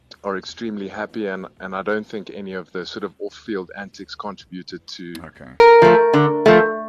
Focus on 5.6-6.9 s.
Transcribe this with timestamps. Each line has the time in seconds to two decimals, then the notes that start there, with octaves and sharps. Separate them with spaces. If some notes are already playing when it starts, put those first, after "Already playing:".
Already playing: A#4
5.82 F3 A3
6.14 D3
6.46 F3 A3